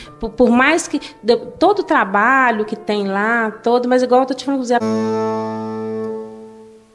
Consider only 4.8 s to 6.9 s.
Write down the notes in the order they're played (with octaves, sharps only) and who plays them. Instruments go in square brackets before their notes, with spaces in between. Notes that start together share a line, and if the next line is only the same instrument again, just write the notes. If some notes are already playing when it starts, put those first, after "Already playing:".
Already playing: [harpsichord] A2 A3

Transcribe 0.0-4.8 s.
Por, por mais que. De, todo o trabalho que tem lá, todo, mas igual eu tô te falando, a